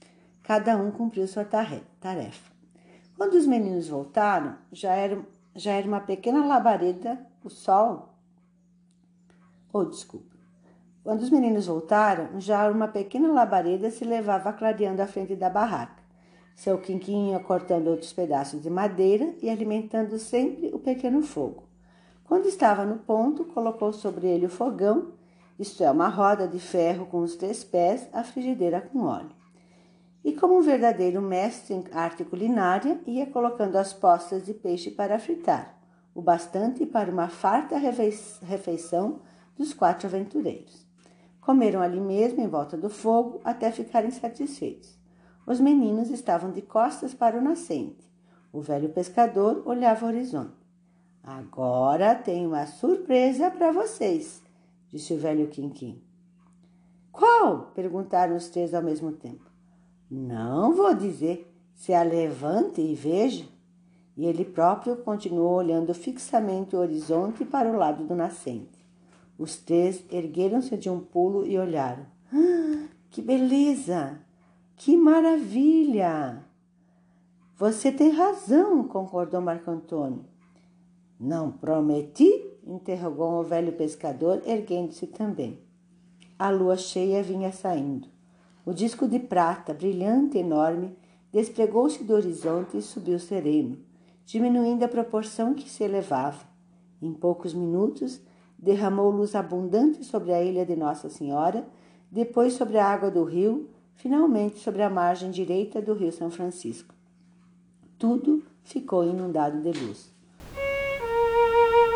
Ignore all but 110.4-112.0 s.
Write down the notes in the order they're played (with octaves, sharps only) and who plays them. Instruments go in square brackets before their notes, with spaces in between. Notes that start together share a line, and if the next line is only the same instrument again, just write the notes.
[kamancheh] C#5
A#4